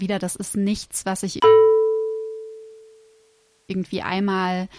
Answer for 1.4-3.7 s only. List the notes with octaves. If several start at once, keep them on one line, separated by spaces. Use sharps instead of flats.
A4 B5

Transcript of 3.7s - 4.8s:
irgendwie einmal